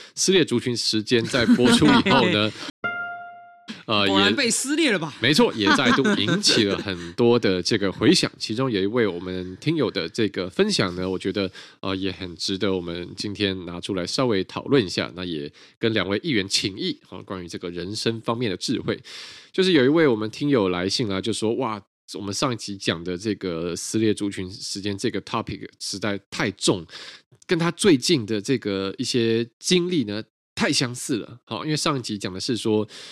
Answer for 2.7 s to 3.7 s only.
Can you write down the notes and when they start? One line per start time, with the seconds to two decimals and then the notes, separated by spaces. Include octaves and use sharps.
2.84 F5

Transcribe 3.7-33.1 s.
呃，也被撕裂了吧？没错，也再度引起了很多的这个回响。其中有一位我们听友的这个分享呢，我觉得呃也很值得我们今天拿出来稍微讨论一下。那也跟两位议员请益啊，关于这个人生方面的智慧，就是有一位我们听友来信啊，就说哇。我们上一集讲的这个撕裂族群时间这个 topic 实在太重，跟他最近的这个一些经历呢太相似了。好，因为上一集讲的是说，